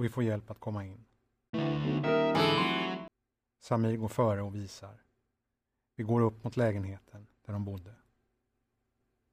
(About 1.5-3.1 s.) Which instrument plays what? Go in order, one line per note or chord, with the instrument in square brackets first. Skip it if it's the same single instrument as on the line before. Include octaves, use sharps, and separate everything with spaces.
[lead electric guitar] D3 A3 [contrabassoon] E3
[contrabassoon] B1
[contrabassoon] D#1 [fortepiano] D#3 A#4 [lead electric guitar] E5
[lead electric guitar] G#2 D3 [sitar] E3 [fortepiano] G#4 A4
[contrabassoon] F1 [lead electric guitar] F#3 [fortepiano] C6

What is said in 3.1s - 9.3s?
Samir går före och visar. Vi går upp mot lägenheten där de bodde.